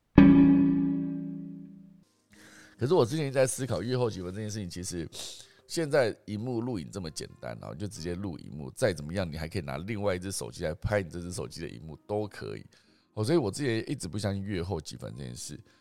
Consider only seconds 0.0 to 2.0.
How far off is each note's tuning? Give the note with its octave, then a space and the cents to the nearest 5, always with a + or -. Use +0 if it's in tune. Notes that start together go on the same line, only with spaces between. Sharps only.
E3 +30 G3 +0 C#4 +0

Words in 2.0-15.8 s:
可是我之前在思考月后积分这件事情，其实现在荧幕录影这么简单啊，就直接录荧幕，再怎么样你还可以拿另外一只手机来拍你这只手机的荧幕都可以。哦，所以我之前一直不相信月后积分这件事。